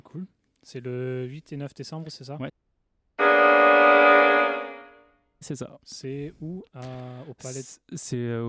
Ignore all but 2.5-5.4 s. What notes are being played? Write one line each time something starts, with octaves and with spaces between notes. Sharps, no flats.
A#3 B3 C#4 D4 G#4